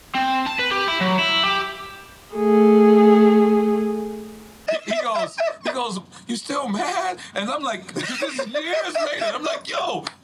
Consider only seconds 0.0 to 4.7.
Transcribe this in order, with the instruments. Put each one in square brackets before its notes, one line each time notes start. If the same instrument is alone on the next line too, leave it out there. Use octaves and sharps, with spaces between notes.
[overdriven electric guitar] C4
A5
B4
G4
E4
F#3
E4
G4
[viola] A3 G#4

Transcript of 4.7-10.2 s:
he, he goes, he goes, you still mad? And I'm like, this is years later. I'm like, yo.